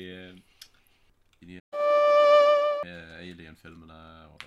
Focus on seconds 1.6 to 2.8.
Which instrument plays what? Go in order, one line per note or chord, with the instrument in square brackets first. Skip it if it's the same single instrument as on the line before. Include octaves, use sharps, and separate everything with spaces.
[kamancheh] D5